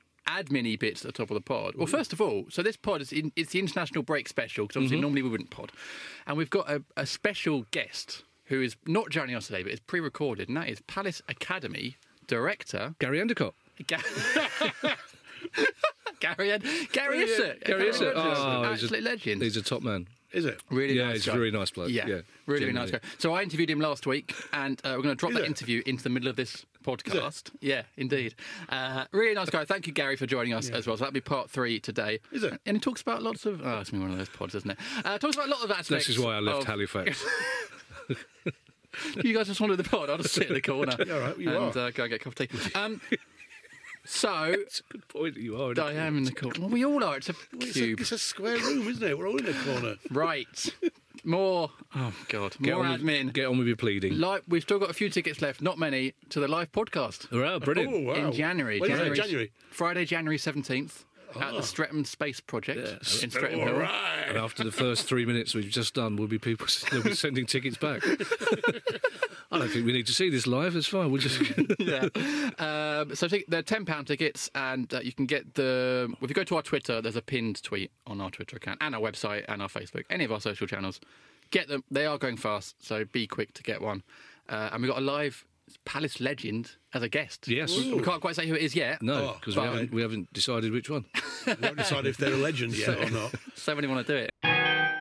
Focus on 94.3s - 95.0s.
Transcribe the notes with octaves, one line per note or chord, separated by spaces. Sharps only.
D#3 F#3 B3 D#4 G#5
G5